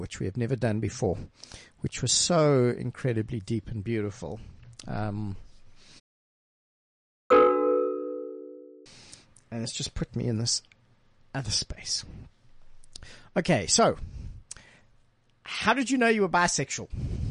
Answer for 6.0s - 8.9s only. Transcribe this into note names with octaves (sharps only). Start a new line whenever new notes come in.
D4 F#4 A4 B4 E6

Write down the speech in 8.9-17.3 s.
and it's just put me in this other space. Okay, so how did you know you were bisexual?